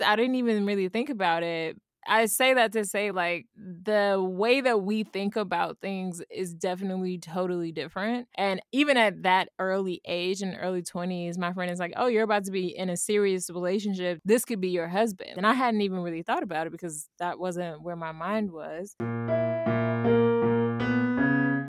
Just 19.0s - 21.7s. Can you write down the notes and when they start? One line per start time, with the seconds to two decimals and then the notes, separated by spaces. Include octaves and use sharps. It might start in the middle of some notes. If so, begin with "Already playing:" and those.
Already playing: A#2
19.28 E4
19.66 A#2
20.04 A#3
20.42 A#2
20.80 B3
21.17 C#3